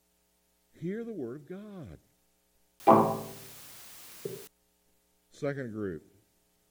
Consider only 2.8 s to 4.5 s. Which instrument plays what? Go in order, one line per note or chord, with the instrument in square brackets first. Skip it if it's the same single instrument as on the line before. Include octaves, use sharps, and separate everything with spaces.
[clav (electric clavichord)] A1 D2 A2 C4 E4 G4